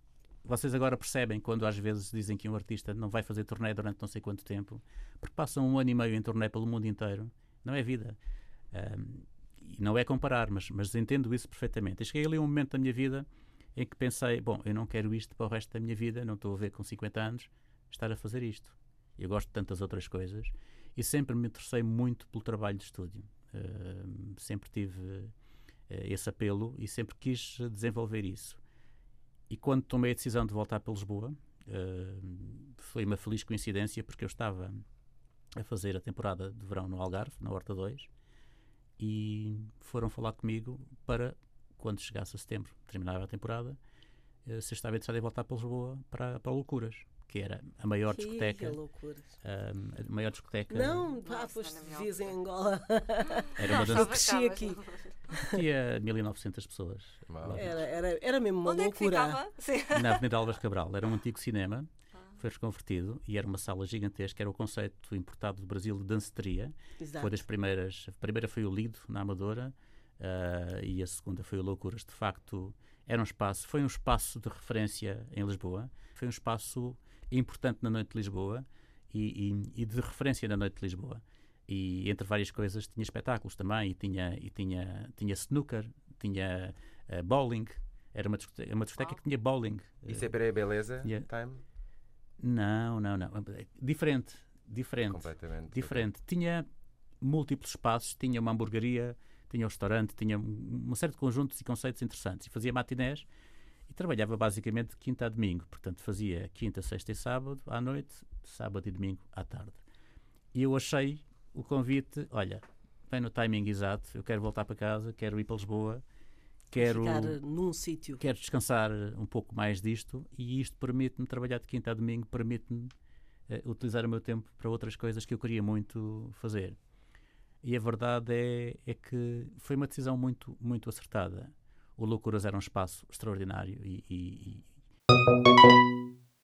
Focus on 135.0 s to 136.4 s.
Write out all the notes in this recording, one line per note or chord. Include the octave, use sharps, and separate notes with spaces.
B2 D#6
B2
B2 C#6
B5
B2
B5